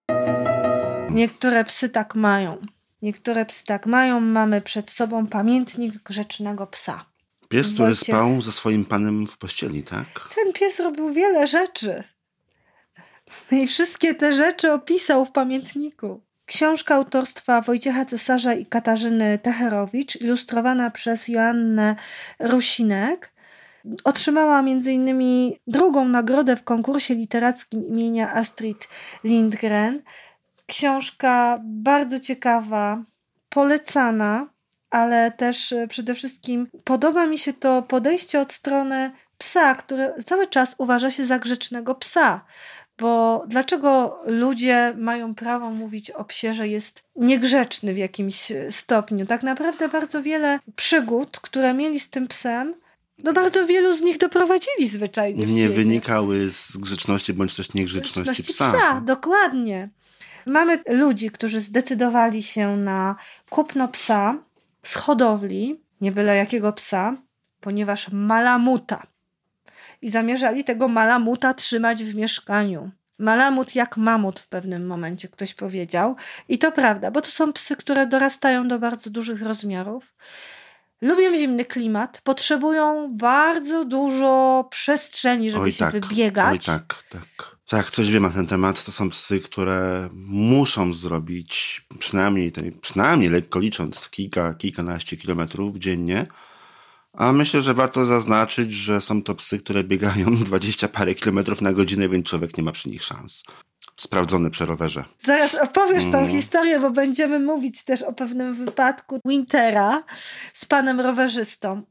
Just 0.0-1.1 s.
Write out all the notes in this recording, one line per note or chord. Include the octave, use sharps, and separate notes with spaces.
B2 D#5
B2 D#5
B2 E5
B2 D#5
F#3